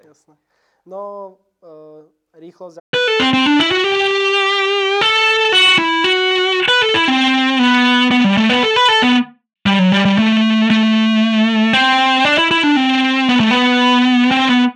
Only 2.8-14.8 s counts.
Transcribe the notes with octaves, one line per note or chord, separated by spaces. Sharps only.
B4
A4
C4
C4
D4
E4
F#4
G4
A4
F#4
E4
F#4
B4
A4
E4
C4
B3
B3
G3
A3
B3
A4
B4
A4
B3
G3
F#3
G3
G3
A3
A3
C4
D4
E4
E4
D4
C4
B3
A3
B3
C4
B3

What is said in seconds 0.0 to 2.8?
Jasné. No, e, rýchlosť,